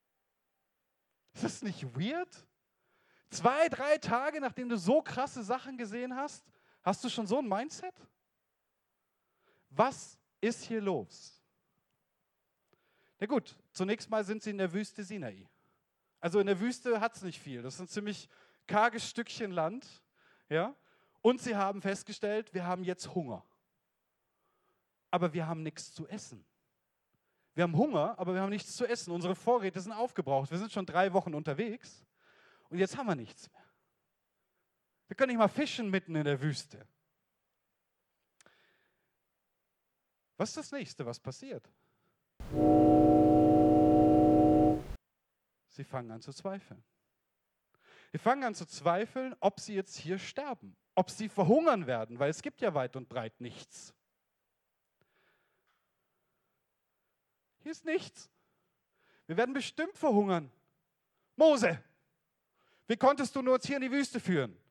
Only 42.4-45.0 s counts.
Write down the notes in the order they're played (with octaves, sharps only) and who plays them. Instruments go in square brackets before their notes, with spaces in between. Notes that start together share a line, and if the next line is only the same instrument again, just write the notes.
[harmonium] G#2 B2 D3